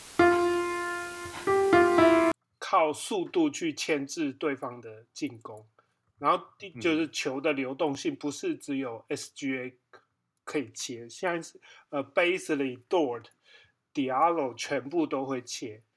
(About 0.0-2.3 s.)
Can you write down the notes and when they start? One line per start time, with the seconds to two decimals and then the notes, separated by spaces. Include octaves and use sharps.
0.19 F4
1.47 G4
1.73 F4
1.98 E4